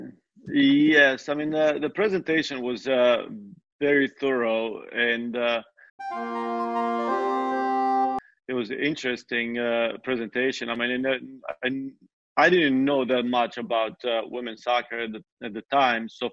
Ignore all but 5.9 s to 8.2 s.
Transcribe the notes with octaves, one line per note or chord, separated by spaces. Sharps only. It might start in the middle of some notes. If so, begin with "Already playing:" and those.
G5
A#3 F4 F5
A#5
C6
A#5
D5
C4 G4 C5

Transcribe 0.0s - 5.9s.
Yes, I mean uh, the presentation was uh, very thorough and uh,